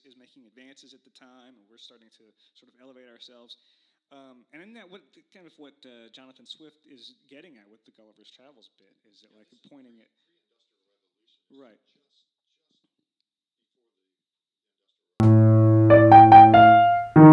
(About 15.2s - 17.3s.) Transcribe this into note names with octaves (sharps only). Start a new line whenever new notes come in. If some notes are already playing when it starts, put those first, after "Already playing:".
Already playing: A2
D5
G5
G5
F5
D#3